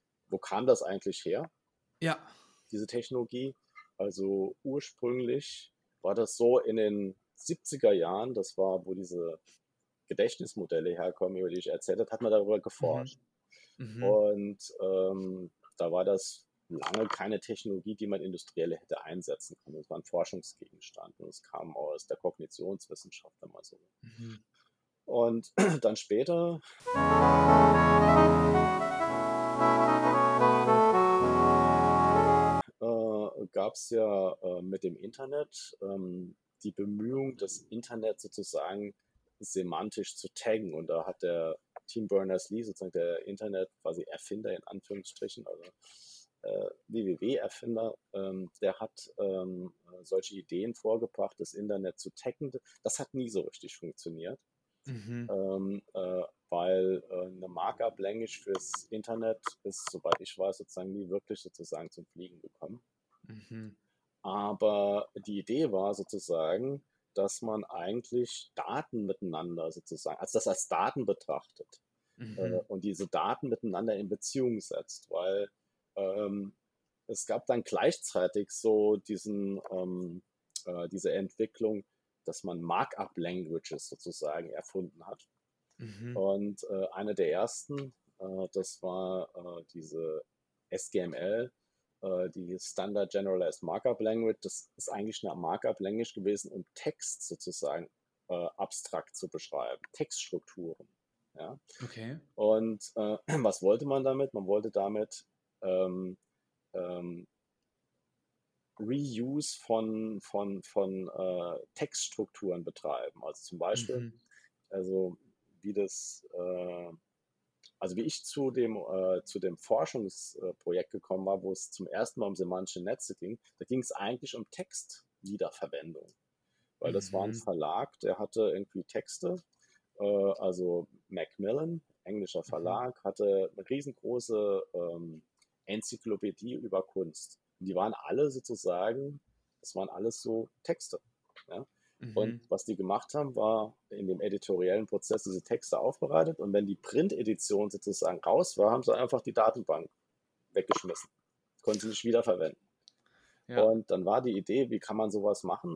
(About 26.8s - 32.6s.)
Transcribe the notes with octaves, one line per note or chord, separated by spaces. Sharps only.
B4
E2 C#3 G#3 C#4 C#5
A4
B3 B4
A3 A4
C#4 C#5
D#5
E5
D#4 D#5
F#4 F#5
E5
F#5
E4 E5
B2 A3 C#4
E4 E5
E5
D#4 D#5
B4
C#4 C#5
B3 B4
A3 A4
F#3 F#4
E2 B2 G#3 C#4
A4
G#3 G#4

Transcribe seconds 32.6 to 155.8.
äh, gab es ja äh, mit dem Internet ähm, die Bemühung, das Internet sozusagen semantisch zu taggen. Und da hat der Tim Berners-Lee, sozusagen der Internet quasi Erfinder in Anführungsstrichen, also äh, WWW-Erfinder, ähm, der hat ähm, solche Ideen vorgebracht, das Internet zu taggen. Das hat nie so richtig funktioniert, mhm. ähm, äh, weil äh, eine Markup-Language fürs Internet ist, soweit ich weiß, sozusagen nie wirklich sozusagen zum Fliegen gekommen. Mhm. Aber die Idee war sozusagen, dass man eigentlich Daten miteinander sozusagen, als das als Daten betrachtet mhm. äh, und diese Daten miteinander in Beziehung setzt, weil ähm, es gab dann gleichzeitig so diesen, ähm, äh, diese Entwicklung, dass man Markup-Languages sozusagen erfunden hat. Mhm. Und äh, eine der ersten, äh, das war äh, diese SGML, äh, die Standard Generalized Markup Language. Das ist eigentlich eine Markup Language gewesen, um Text sozusagen äh, abstrakt zu beschreiben, Textstrukturen. Ja. Okay. Und äh, was wollte man damit? Man wollte damit ähm, ähm, Reuse von, von, von äh, Textstrukturen betreiben. Also zum Beispiel, mhm. also wie das, äh, also wie ich zu dem, äh, zu dem Forschungsprojekt gekommen war, wo es zum ersten Mal um semantische Netze ging, da ging es eigentlich um Textwiederverwendung. Weil das mhm. war ein mhm. Verlag, der hatte irgendwie Texte, äh, also Macmillan, englischer mhm. Verlag, mhm. hatte eine riesengroße ähm, Enzyklopädie über Kunst. Und die waren alle sozusagen, das waren alles so Texte. Ja? Mhm. Und was die gemacht haben, war in dem editoriellen Prozess diese Texte aufbereitet und wenn die Print-Edition sozusagen raus war, haben sie einfach die Datenbank weggeschmissen. Konnten sie nicht wiederverwenden. Ja. Und dann war die Idee, wie kann man sowas machen?